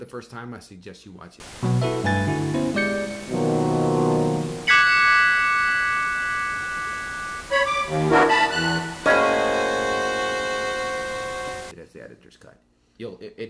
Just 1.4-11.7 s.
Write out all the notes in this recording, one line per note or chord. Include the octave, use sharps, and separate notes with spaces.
B2 F#3 B3
E4 F#4 A4 B4 E5
G2 A3 B4 G#5 A6
D3 E4 F#4
B3 C#4 E4 C5
G#3 G4 D5 G6 C#7
B2 D#3 F3 F#3 A#3
D6 F#6 G#6 B6 C#7 F#7
C#5 B5
D6
D#2
B3 D4 E4 F#4 A#4
A5 B5
E2 F#6
A2 A#3 C#4 F#4 G#4 C5 D#5